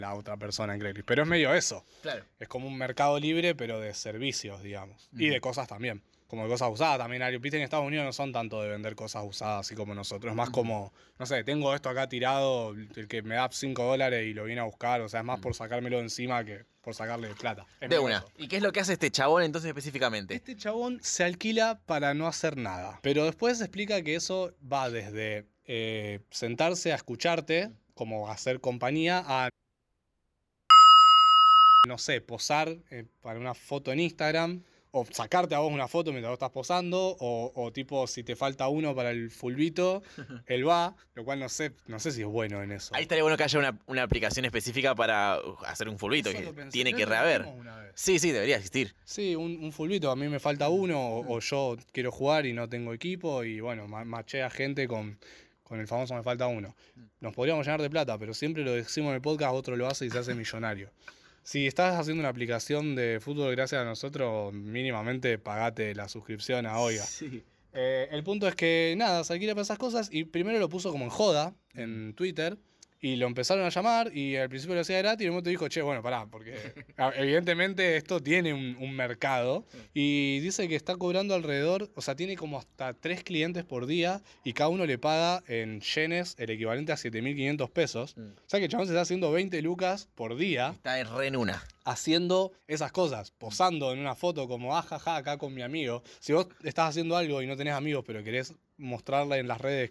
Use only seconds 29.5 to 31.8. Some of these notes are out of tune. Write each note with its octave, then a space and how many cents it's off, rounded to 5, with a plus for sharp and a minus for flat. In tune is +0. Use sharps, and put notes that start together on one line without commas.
E6 -45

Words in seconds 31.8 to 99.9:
no sé, posar eh, para una foto en Instagram. O sacarte a vos una foto mientras vos estás posando, o, o tipo, si te falta uno para el fulbito, él va, lo cual no sé, no sé si es bueno en eso. Ahí estaría bueno que haya una, una aplicación específica para uh, hacer un fulbito, Eso que pensé. tiene que rehaber. Sí, sí, debería existir. Sí, un, un fulbito, a mí me falta uno, o, o yo quiero jugar y no tengo equipo, y bueno, ma- maché a gente con, con el famoso me falta uno. Nos podríamos llenar de plata, pero siempre lo decimos en el podcast, otro lo hace y se hace millonario. Si estás haciendo una aplicación de fútbol gracias a nosotros, mínimamente pagate la suscripción a Oiga. Sí. Eh, el punto es que, nada, se alquila para esas cosas y primero lo puso como en joda en Twitter Y lo empezaron a llamar y al principio lo hacía gratis y un momento dijo, che, bueno, pará, porque evidentemente esto tiene un, un mercado. Y dice que está cobrando alrededor, o sea, tiene como hasta tres clientes por día y cada uno le paga en yenes el equivalente a 7.500 pesos. Mm. O sea que el chabón se está haciendo 20 lucas por día Está re en una. haciendo esas cosas, posando en una foto como, ah, jaja, acá con mi amigo. Si vos estás haciendo algo y no tenés amigos, pero querés mostrarle en las redes